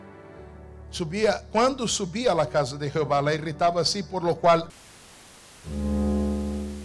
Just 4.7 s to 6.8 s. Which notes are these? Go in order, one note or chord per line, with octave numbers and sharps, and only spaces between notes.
D2 G#3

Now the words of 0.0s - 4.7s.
Subía, cuando subía a la casa de Jehová, la irritaba así, por lo cual